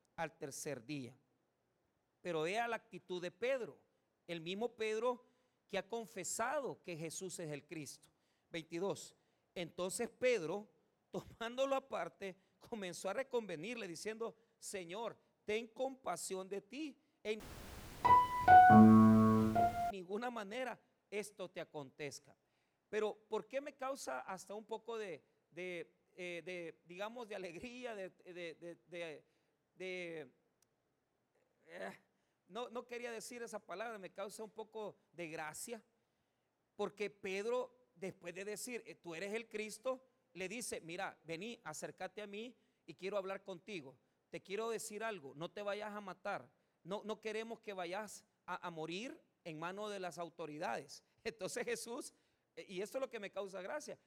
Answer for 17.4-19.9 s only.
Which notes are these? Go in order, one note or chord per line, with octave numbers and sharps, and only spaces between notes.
B5
F#5
A2
F5